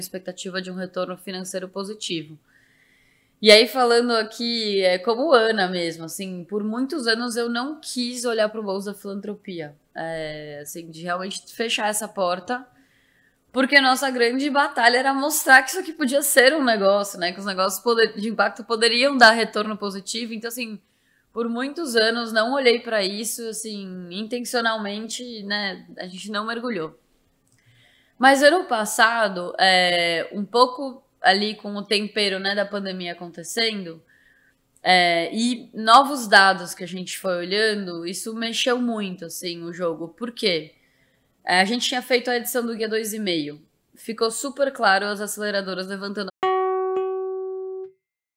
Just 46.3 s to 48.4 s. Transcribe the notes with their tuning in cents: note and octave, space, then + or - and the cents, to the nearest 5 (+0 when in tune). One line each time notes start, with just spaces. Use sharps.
F#4 +30
F#4 +40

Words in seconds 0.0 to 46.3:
expectativa de um retorno financeiro positivo. E aí, falando aqui, é como Ana mesmo, assim, por muitos anos eu não quis olhar para o bolso da filantropia. É, assim, de realmente fechar essa porta, porque a nossa grande batalha era mostrar que isso aqui podia ser um negócio, né? Que os negócios de impacto poderiam dar retorno positivo. Então, assim, por muitos anos não olhei para isso, assim, intencionalmente, né? A gente não mergulhou. Mas ano passado, é, um pouco ali com o tempero né, da pandemia acontecendo, é, e novos dados que a gente foi olhando, isso mexeu muito, assim, o jogo. Por quê? É, a gente tinha feito a edição do Guia 2,5. Ficou super claro as aceleradoras levantando